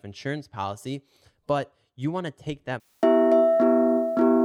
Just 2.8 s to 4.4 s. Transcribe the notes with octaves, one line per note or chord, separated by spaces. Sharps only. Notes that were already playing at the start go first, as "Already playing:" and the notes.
B3 E4 G4 E5
E5
B3 E4 G4
B3 E4 G4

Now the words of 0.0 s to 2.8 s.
insurance policy but you want to take that